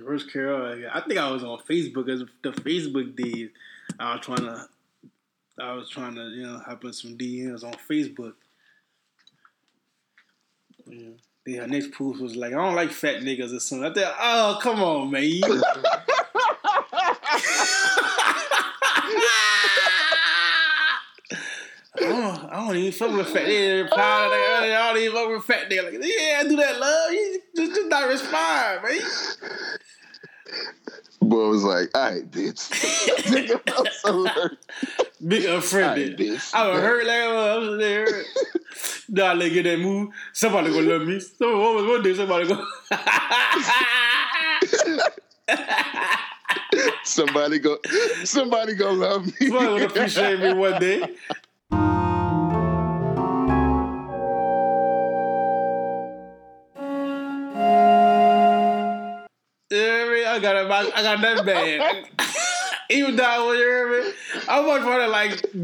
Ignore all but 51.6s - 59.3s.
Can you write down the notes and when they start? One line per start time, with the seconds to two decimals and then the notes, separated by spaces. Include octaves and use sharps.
51.72 F2 G#2 F3 D#4
52.28 E3
52.50 D#2 A3 A4
52.98 C3
53.17 F#3 C4 G4
53.48 C#2 E5 G#5 C#6
54.09 B1 A#4 C#5 G5
56.78 C#4
57.55 G#3 F5